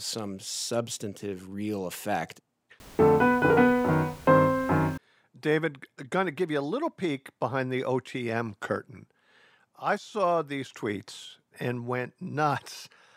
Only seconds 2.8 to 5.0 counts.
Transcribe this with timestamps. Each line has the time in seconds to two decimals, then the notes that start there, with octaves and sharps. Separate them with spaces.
2.99 F2 D3 A3 A4
3.20 B3 B4
3.42 F2 D3 B4
3.50 A#4
3.57 B3 B4
3.84 F#2 D#3
4.27 G2 D#3 C4 C5
4.69 F#2 D#3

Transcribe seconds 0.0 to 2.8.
some substantive, real effect.